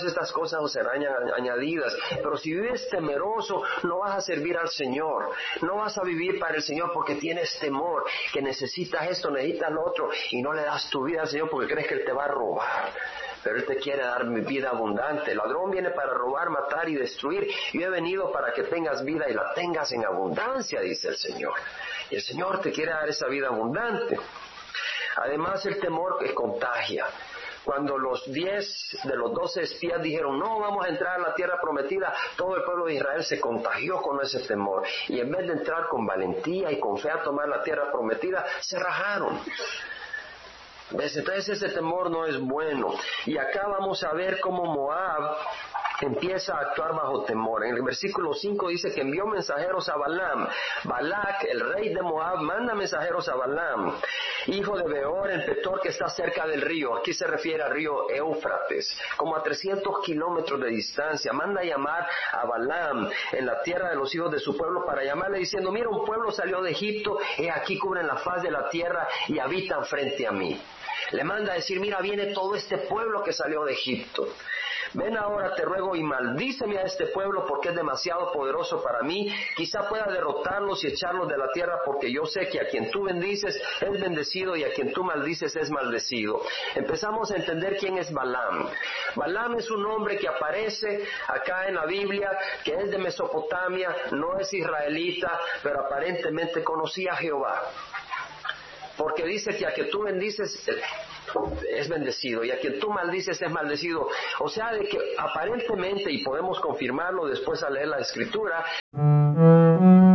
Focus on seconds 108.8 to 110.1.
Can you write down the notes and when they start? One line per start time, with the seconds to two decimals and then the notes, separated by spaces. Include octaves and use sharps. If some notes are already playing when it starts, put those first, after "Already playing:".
108.96 D3
109.38 E3
109.80 F#3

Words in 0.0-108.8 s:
estas cosas os serán añadidas. Pero si vives temeroso, no vas a servir al Señor, no vas a vivir para el Señor porque tienes temor, que necesitas esto, necesitas otro y no le das tu vida al Señor porque crees que Él te va a robar pero Él te quiere dar vida abundante. El ladrón viene para robar, matar y destruir. Yo he venido para que tengas vida y la tengas en abundancia, dice el Señor. Y el Señor te quiere dar esa vida abundante. Además, el temor que contagia. Cuando los diez de los doce espías dijeron, no vamos a entrar a la tierra prometida, todo el pueblo de Israel se contagió con ese temor. Y en vez de entrar con valentía y con fe a tomar la tierra prometida, se rajaron. Entonces ese temor no es bueno. Y acá vamos a ver cómo Moab empieza a actuar bajo temor. En el versículo 5 dice que envió mensajeros a Balaam. Balak, el rey de Moab, manda mensajeros a Balaam, hijo de Beor, el petor que está cerca del río. Aquí se refiere al río Éufrates, como a 300 kilómetros de distancia. Manda llamar a Balaam en la tierra de los hijos de su pueblo para llamarle diciendo, mira, un pueblo salió de Egipto, y aquí cubren la faz de la tierra y habitan frente a mí. Le manda a decir, mira, viene todo este pueblo que salió de Egipto. Ven ahora, te ruego, y maldíceme a este pueblo porque es demasiado poderoso para mí. Quizá pueda derrotarlos y echarlos de la tierra porque yo sé que a quien tú bendices es bendecido y a quien tú maldices es maldecido. Empezamos a entender quién es Balaam. Balaam es un hombre que aparece acá en la Biblia, que es de Mesopotamia, no es israelita, pero aparentemente conocía a Jehová porque dice que a que tú bendices es bendecido y a quien tú maldices es maldecido. O sea, de que aparentemente, y podemos confirmarlo después al leer la escritura,